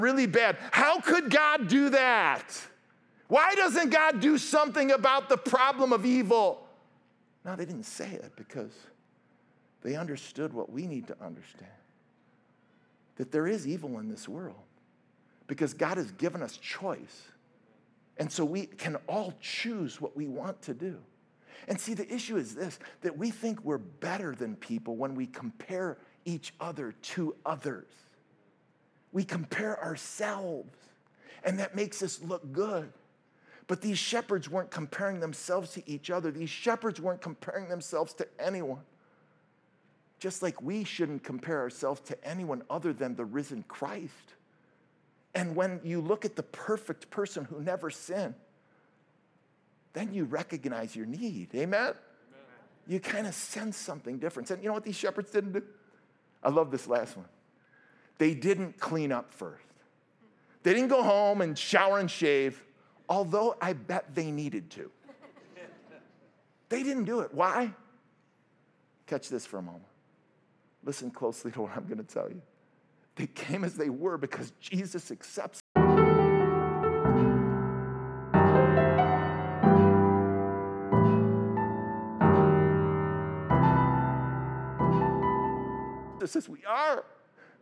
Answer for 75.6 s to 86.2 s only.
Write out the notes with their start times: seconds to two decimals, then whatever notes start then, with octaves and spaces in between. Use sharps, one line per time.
75.75 E2 D#3 G3 F#4
75.97 A4
76.19 G4
76.40 F#4
76.61 F#4
76.83 A4
77.04 C2 B2 G3 A4
78.34 F#2 D#3 G3
78.55 C5
78.77 E5
78.98 F#5
79.63 G2 E3 G3 G5
80.92 A2 E3 G3 B5
81.57 A5
82.21 F#2 D#3 G3
83.50 C2 C3 E3 B5
83.63 A5
83.76 B5
84.79 C2 C3 E3 G3 B5
85.01 A5
85.23 B5
85.44 A5